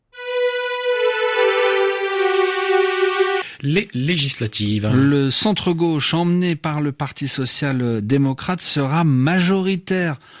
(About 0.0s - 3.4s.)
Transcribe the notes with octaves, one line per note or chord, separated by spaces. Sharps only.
B4
A4
G4
G4
F#4
F#4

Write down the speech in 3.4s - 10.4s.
les législatives. Le centre-gauche, emmené par le Parti social-démocrate, sera majoritaire